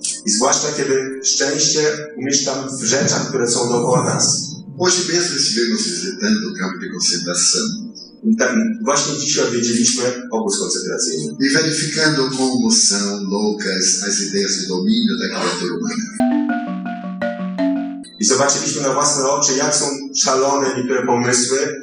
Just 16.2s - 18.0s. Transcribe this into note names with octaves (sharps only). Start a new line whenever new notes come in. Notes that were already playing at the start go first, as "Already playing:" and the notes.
Already playing: B3 E5
D4
A#3
F#3
A#3
F#3
A#3 D5
F#3
C#4 E5
A#3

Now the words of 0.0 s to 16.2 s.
I zwłaszcza kiedy szczęście umieszczam w rzeczach, które są dookoła nas. Hoje mesmo estivemos visitando o campo de concentração Tak, właśnie dzisiaj odwiedziliśmy obóz koncentracyjny e verificando como são loucas as ideias de domínio da criatura humana.